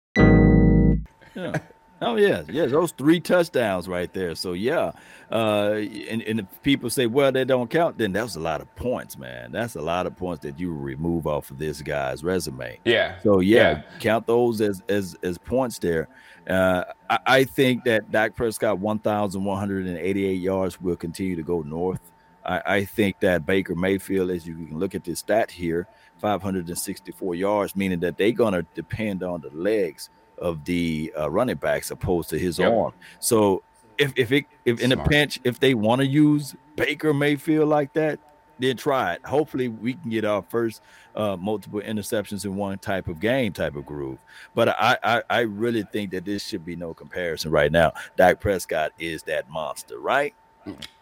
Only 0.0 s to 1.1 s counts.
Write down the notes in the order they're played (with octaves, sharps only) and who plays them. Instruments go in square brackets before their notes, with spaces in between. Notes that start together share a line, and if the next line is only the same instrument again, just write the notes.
[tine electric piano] A1 D#3 F#3 G#3 B3 B6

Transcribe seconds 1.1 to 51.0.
Yeah. Oh yeah, yeah, those three touchdowns right there. So yeah, uh, and, and if people say, well, they don't count, then that's a lot of points, man. That's a lot of points that you remove off of this guy's resume. Yeah. So yeah, Yeah. count those as as as points there. Uh, I, I think that Dak Prescott 1,188 yards will continue to go north. I, I think that Baker Mayfield, as you can look at this stat here, 564 yards, meaning that they're gonna depend on the legs of the uh, running backs opposed to his Yep. arm. So if if it if in a pinch, if they want to use Baker Mayfield like that, then try it. Hopefully, we can get our first uh, multiple interceptions in one type of game, type of groove. But I, I, I really think that this should be no comparison right now. Dak Prescott is that monster, right?